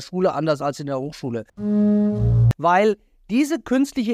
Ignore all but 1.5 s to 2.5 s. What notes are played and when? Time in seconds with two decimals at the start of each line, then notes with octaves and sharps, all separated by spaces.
1.60 G#3
2.16 A#1 A#2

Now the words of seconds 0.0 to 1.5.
Schule anders als in der Hochschule.